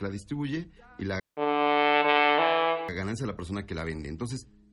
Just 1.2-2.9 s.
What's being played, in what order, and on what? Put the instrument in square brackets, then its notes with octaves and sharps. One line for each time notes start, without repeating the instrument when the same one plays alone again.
[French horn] D3
D3
E3